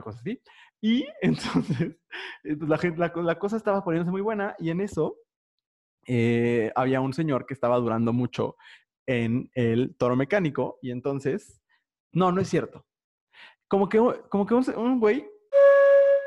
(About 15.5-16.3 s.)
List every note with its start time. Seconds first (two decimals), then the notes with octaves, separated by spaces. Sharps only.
15.54 C#5